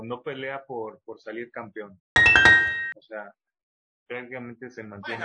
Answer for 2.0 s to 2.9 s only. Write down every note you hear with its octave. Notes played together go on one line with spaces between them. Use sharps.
A#6
E7
G6
A#6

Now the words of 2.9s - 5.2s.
O sea, prácticamente se mantiene.